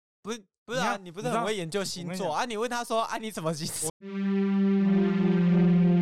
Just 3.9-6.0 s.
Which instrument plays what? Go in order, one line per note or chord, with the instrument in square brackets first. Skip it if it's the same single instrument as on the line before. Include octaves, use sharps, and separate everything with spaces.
[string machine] G3
F3
F3